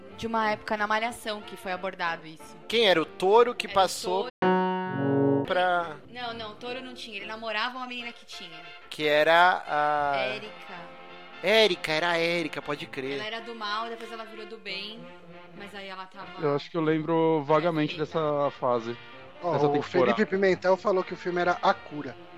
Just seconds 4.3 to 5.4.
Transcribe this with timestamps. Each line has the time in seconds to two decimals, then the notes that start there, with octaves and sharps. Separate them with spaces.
4.42 F#3
4.88 A#2 C#3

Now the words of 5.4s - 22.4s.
pra. Não, não, Toro não tinha. Ele namorava uma menina que tinha. Que era a. Érica. Érica, era a Érica, pode crer. Ela era do mal, depois ela virou do bem. Mas aí ela tava. Eu acho que eu lembro vagamente dessa fase. Ó, Essa o. Felipe Pimentel falou que o filme era A Cura.